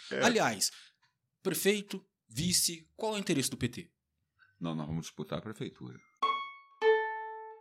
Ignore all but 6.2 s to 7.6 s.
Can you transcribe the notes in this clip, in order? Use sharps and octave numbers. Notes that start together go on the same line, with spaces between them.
C#6
A4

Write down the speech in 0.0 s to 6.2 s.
É. Aliás, prefeito, vice, qual é o interesse do PT? Não, nós vamos disputar a prefeitura.